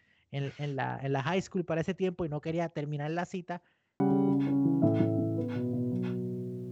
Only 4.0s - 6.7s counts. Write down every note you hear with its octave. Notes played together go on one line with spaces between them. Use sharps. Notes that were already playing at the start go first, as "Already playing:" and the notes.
Already playing: C#3 G3 C#4 F#5
C#3
C#3
C#4
E3
A2 E5
A2
A2
B3
B2
B2
F#3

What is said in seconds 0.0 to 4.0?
en, la, en la high school para ese tiempo y no quería terminar la cita.